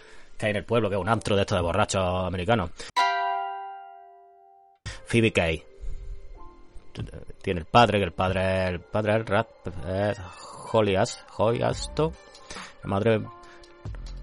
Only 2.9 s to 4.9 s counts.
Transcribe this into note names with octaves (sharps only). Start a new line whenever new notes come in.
G4 F5 G5 B5